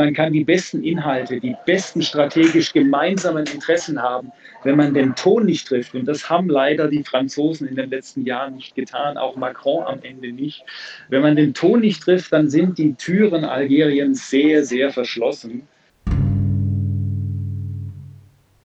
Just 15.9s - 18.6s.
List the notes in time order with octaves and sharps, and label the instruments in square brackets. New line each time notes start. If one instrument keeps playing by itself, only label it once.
[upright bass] G2 C#3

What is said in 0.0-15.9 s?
man kann die besten Inhalte, die besten strategisch gemeinsamen Interessen haben, wenn man den Ton nicht trifft. Und das haben leider die Franzosen in den letzten Jahren nicht getan, auch Macron am Ende nicht. Wenn man den Ton nicht trifft, dann sind die Türen Algeriens sehr, sehr verschlossen.